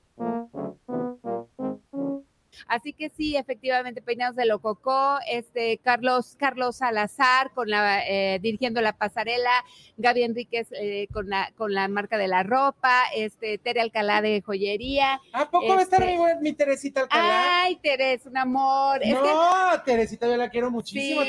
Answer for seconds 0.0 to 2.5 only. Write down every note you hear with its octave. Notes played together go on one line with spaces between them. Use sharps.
A#2 F3 A3 A#3
D2 C#3 F#3 A3
D2 C3 E3 B3
A#2 G3 A#3
G#2 D#3 G#3 C4
D#2 D3 F3 C#4